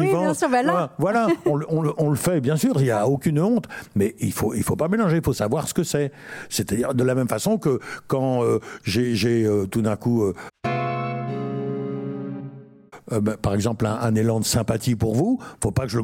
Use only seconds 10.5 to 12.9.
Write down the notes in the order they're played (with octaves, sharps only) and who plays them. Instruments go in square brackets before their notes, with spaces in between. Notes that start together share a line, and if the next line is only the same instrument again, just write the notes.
[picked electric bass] C3 A3 B3 [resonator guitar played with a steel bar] G#3 F4 [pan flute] B4 [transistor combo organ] C#6 E6
[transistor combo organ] C#3 G3 [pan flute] G#4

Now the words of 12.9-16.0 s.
bah, par exemple, un, un élan de sympathie pour vous, faut pas que je le